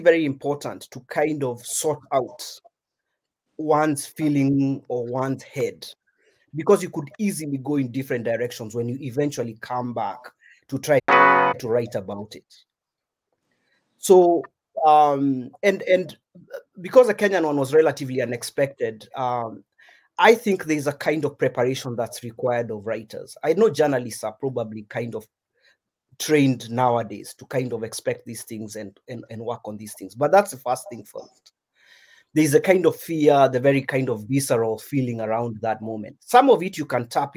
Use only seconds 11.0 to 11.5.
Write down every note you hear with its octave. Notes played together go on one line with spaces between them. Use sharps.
C#3 F#3 B3 F#4 B4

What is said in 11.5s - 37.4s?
to write about it. So um and and because the Kenyan one was relatively unexpected, um, I think there's a kind of preparation that's required of writers. I know journalists are probably kind of trained nowadays to kind of expect these things and, and, and work on these things. But that's the first thing first. There's a kind of fear, the very kind of visceral feeling around that moment. Some of it you can tap